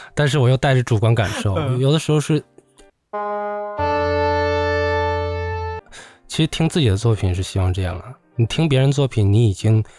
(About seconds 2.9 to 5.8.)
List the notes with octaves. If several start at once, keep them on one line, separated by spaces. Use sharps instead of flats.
G#3
F2 D4 A4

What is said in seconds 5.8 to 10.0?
其实听自己的作品是希望这样啊。你听别人作品，你已经